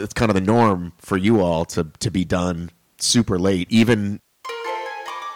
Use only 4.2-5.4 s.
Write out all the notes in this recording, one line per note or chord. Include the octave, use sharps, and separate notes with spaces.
A#4 C6
F4 A4 C5 E5
G#5
D#5 B5 C#6 D6
D6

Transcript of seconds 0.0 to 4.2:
it's kind of the norm for you all to, to be done super late. Even,